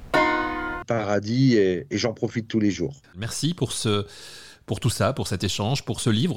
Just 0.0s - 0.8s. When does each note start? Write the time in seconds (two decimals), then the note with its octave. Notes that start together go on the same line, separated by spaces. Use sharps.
0.14 B3 D#4 F4 F#5 C6